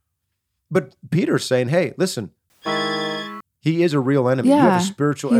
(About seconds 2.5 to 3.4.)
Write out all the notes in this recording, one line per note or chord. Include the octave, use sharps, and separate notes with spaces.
D#3 G#3 E4 C#6 E6 G#6 A6 B6